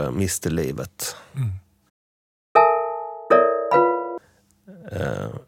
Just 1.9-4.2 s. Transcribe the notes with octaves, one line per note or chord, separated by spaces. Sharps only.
A4 A#4 E5 G#5 A5
E4 A4 A#4 C#5 D5 E5
F4 B4 F5 B5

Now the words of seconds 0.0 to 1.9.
eh, miste livet